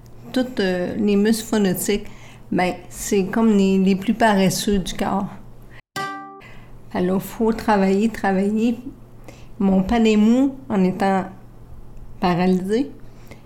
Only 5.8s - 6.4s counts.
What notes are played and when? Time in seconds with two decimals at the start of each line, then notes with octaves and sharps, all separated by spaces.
5.96 G4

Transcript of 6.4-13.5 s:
Alors, faut travailler, travailler. Mon palais mou, en étant paralysé,